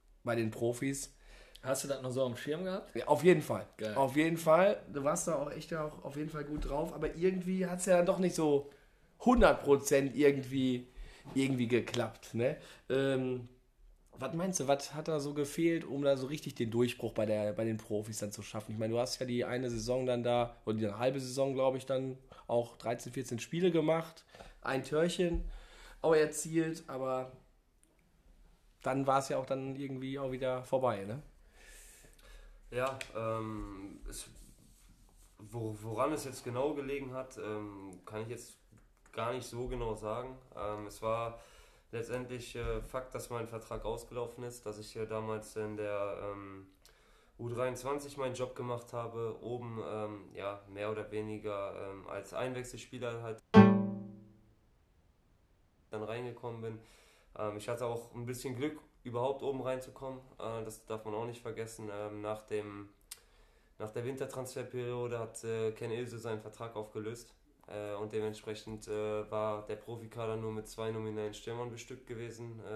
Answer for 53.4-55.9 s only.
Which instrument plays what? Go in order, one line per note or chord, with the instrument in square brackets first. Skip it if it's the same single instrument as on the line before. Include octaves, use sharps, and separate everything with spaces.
[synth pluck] A2 G3 A3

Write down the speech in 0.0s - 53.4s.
bei den Profis. Hast du das noch so am Schirm gehabt? Ja, auf jeden Fall. Geil. Auf jeden Fall. Du warst da auch echt auch auf jeden Fall gut drauf, aber irgendwie hat es ja dann doch nicht so 100% irgendwie, irgendwie geklappt. Ne? Ähm, was meinst du, was hat da so gefehlt, um da so richtig den Durchbruch bei, der, bei den Profis dann zu schaffen? Ich meine, du hast ja die eine Saison dann da, oder die halbe Saison, glaube ich, dann auch 13, 14 Spiele gemacht, ein Törchen auch erzielt, aber dann war es ja auch dann irgendwie auch wieder vorbei, ne? Ja, ähm, es, wo, woran es jetzt genau gelegen hat, ähm, kann ich jetzt gar nicht so genau sagen. Ähm, es war letztendlich äh, Fakt, dass mein Vertrag ausgelaufen ist, dass ich äh, damals in der ähm, U23 meinen Job gemacht habe, oben ähm, ja mehr oder weniger ähm, als Einwechselspieler halt